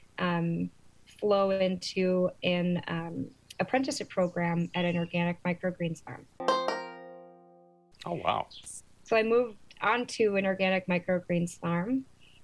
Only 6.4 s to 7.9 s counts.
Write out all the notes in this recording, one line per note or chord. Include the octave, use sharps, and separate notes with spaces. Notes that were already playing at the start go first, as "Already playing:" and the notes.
Already playing: F3 C4
C5
A#4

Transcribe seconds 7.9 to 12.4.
Oh wow. So I moved on to an organic microgreens farm